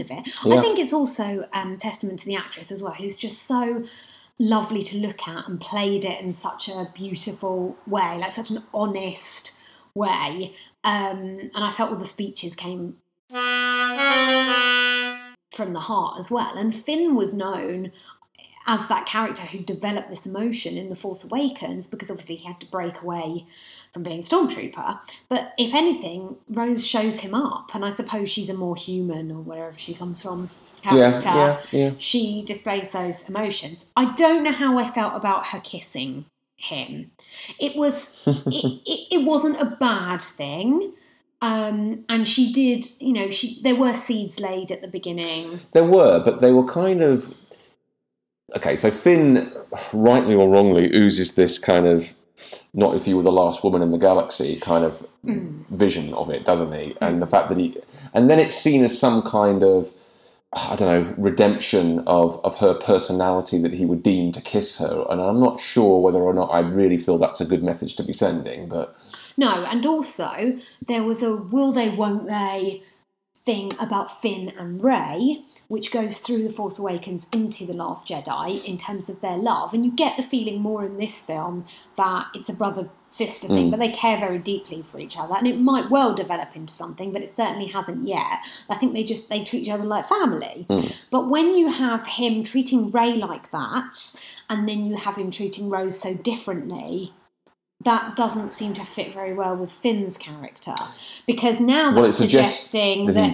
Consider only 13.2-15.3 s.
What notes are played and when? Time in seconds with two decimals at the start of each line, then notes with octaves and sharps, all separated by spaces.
13.32 B3
13.97 C#4
14.09 C4
14.28 C4
14.47 B3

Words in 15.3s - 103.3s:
from the heart as well. And Finn was known as that character who developed this emotion in The Force Awakens because obviously he had to break away from being Stormtrooper. But if anything, Rose shows him up, and I suppose she's a more human or wherever she comes from Yeah, character. yeah, yeah. She displays those emotions. I don't know how I felt about her kissing him. It was it, it, it wasn't a bad thing. Um, and she did, you know, she there were seeds laid at the beginning. There were, but they were kind of okay. So Finn, rightly or wrongly, oozes this kind of not if you were the last woman in the galaxy kind of Mm. vision of it, doesn't he? And the fact that he, and then it's seen as some kind of I don't know redemption of of her personality that he would deem to kiss her. And I'm not sure whether or not I really feel that's a good message to be sending, but. No, and also there was a will they, won't they thing about Finn and Rey, which goes through The Force Awakens into The Last Jedi in terms of their love. And you get the feeling more in this film that it's a brother sister thing, Mm. but they care very deeply for each other. And it might well develop into something, but it certainly hasn't yet. I think they just they treat each other like family. Mm. But when you have him treating Rey like that, and then you have him treating Rose so differently, that doesn't seem to fit very well with Finn's character because now Well, that's suggesting that, that.